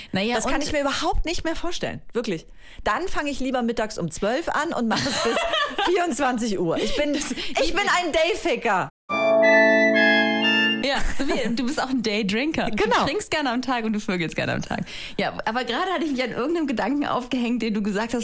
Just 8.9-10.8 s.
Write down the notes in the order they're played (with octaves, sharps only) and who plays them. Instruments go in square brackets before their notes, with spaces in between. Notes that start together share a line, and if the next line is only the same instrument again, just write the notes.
[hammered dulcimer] A2 C#3 G3 [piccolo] D6
[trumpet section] A5 [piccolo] B6
[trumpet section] G#5 A5 C6 [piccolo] G#6
[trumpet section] D#4 A#4 A5 [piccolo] F7